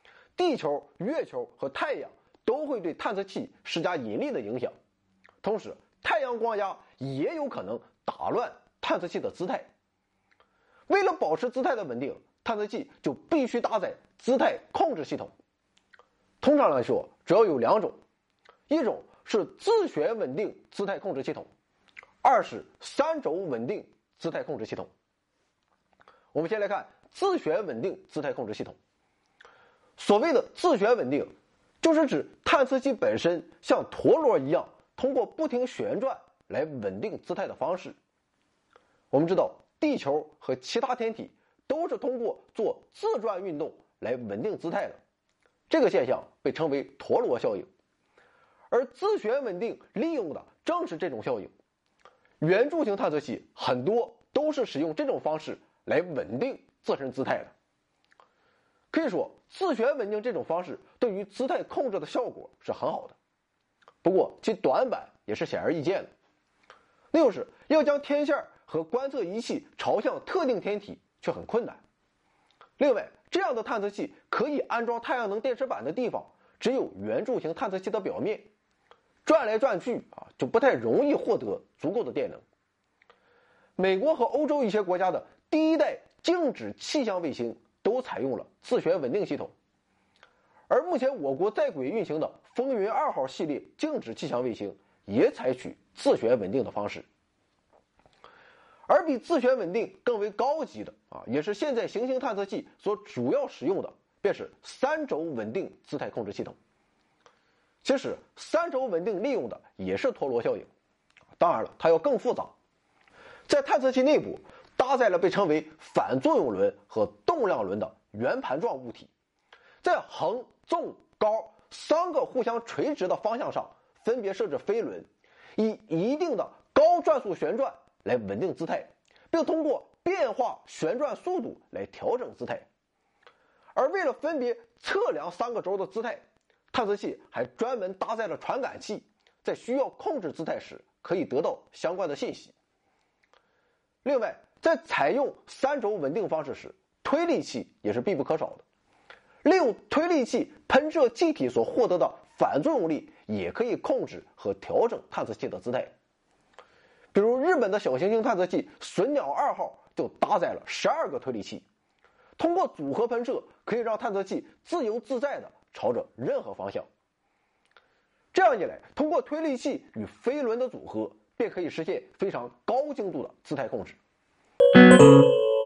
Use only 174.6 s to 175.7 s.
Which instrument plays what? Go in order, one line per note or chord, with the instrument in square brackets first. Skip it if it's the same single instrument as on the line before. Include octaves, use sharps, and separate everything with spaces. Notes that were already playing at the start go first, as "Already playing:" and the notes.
Already playing: [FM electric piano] B4 C#5
[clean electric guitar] F#3 B3
[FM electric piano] C5
[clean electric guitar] C#3 [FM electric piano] A4 B4